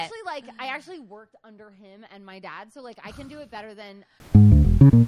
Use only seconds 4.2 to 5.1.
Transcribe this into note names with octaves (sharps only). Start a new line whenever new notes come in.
G#2
D2
E1
C#3
A#2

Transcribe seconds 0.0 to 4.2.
actually like I actually worked under him and my dad, so like I can do it better than